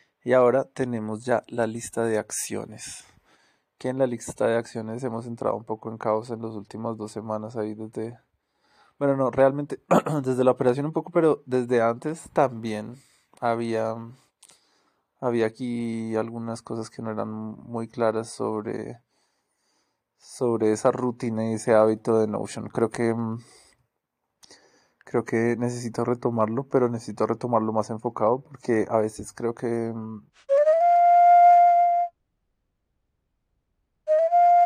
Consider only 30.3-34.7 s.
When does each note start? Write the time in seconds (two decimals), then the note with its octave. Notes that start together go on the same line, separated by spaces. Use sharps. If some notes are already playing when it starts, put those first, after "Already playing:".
30.49 C#5
30.58 D5
30.65 D#5
30.73 E5
30.81 F5
34.08 D#5
34.19 E5
34.31 F5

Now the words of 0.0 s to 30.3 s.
Y ahora tenemos ya la lista de acciones que en la lista de acciones hemos entrado un poco en caos en las últimas dos semanas ahí desde... Bueno, no, realmente desde la operación un poco, pero desde antes también había, había aquí algunas cosas que no eran muy claras sobre, sobre esa rutina y ese hábito de Notion. Creo que creo que necesito retomarlo, pero necesito retomarlo más enfocado porque a veces creo que